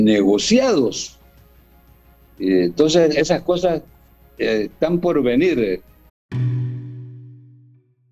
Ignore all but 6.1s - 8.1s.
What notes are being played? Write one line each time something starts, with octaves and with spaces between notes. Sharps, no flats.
B2 D4